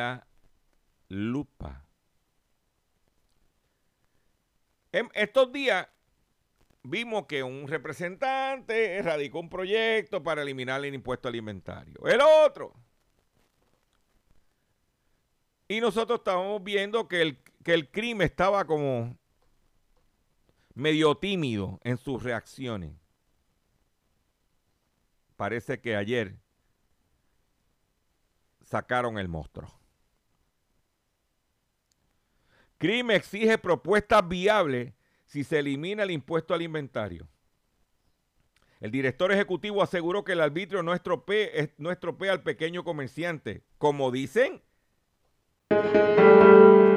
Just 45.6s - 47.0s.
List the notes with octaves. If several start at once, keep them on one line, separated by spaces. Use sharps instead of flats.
G#3
G#3
G3 A3
G3 A3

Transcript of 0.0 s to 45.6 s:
la lupa. En estos días vimos que un representante radicó un proyecto para eliminar el impuesto alimentario. El otro. Y nosotros estábamos viendo que el, que el crimen estaba como medio tímido en sus reacciones. Parece que ayer sacaron el monstruo. CRIM exige propuestas viables si se elimina el impuesto alimentario. El director ejecutivo aseguró que el arbitrio no estropea al pequeño comerciante, como dicen